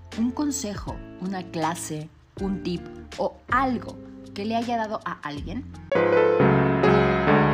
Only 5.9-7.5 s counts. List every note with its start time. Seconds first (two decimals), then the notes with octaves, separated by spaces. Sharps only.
5.92 C#5
5.95 G#2 F3 G#3 B4
6.12 B4
6.17 A4
6.39 C#2 C#3 F#3 A3
6.83 C#2 C#3 F#3 G#4
7.27 D2 D3 G#3